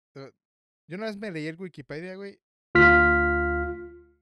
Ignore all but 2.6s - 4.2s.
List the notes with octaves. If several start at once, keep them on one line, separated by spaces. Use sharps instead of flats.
D2 F4 F6 B6